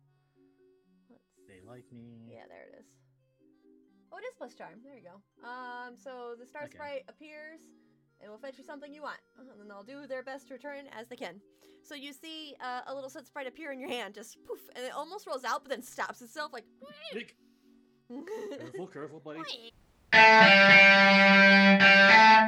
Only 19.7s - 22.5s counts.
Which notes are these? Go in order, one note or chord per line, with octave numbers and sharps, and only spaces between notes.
A3
G3
G3
G3
A3